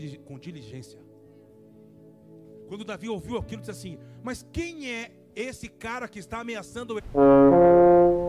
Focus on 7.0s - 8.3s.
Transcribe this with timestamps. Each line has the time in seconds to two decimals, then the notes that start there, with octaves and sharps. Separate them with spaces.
7.17 C#3
7.51 F3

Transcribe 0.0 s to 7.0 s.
com diligência. Quando Davi ouviu aquilo, disse assim: Mas quem é esse cara que está ameaçando o